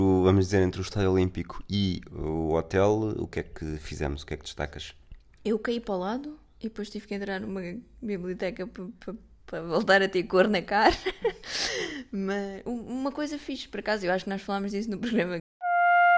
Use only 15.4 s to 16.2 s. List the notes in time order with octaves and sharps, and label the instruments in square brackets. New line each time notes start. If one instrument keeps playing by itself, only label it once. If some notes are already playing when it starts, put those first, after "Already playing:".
[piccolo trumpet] F5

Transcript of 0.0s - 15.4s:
o, vamos dizer, entre o Estádio Olímpico e o hotel, o que é que fizemos? O que é que destacas? Eu caí para o lado e depois tive que entrar numa biblioteca para voltar a ter cor na cara. Mas um- uma coisa fixe, por acaso, eu acho que nós falámos disso no programa